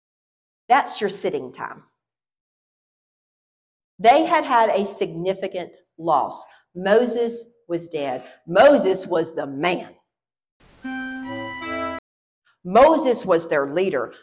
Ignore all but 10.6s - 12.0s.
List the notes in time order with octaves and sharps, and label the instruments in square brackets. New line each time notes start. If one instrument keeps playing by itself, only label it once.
[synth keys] C4 [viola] G5
[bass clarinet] A2 [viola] B5
[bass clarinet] F2 [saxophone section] E4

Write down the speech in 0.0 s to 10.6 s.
That's your sitting time. They had had a significant loss. Moses was dead. Moses was the man.